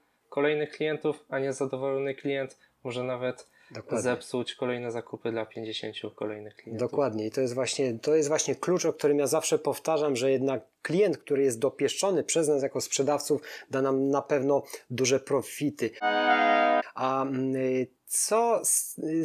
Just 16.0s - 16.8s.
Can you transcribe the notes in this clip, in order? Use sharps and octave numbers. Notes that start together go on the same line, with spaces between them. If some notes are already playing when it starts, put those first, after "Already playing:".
Already playing: G#3 B3 D#4 F#5
F5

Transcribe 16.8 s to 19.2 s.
A mm, co